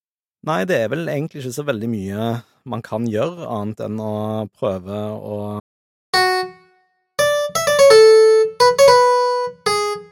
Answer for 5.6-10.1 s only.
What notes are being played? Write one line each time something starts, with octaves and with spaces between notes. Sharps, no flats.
F#4
D5
E5
D5
C#5
A4
B4
C#5
B4
G#4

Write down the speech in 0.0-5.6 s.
Nei, det er vel egentlig ikke så veldig mye man kan gjøre, annet enn å prøve å